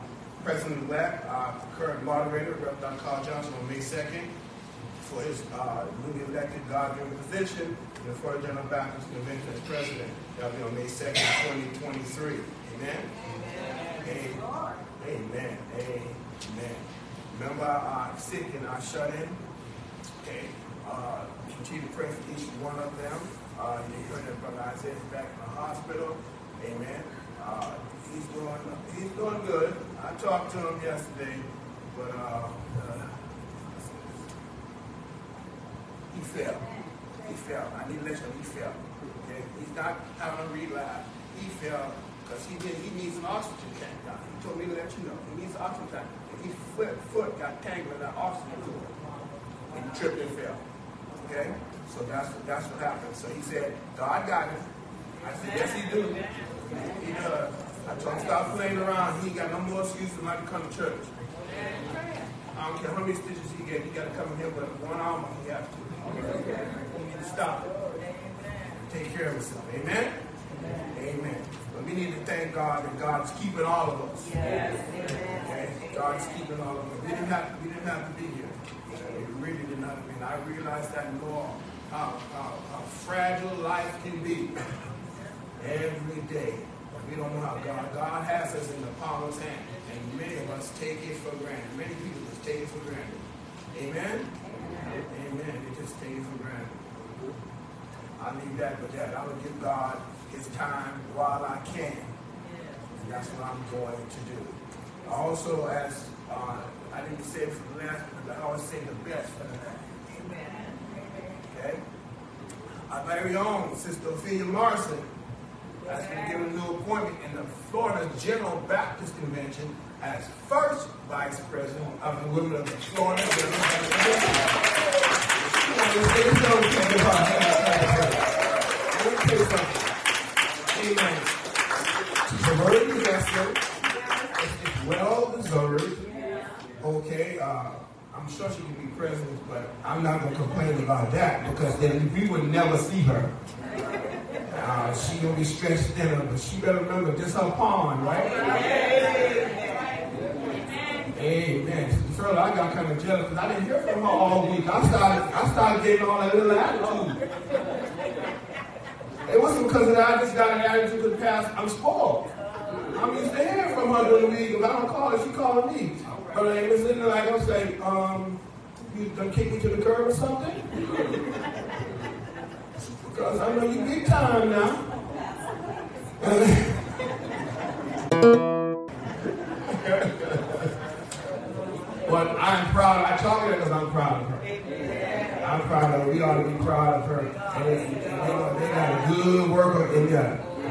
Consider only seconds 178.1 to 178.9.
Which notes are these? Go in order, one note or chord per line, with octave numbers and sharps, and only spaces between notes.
E3
A#3
E3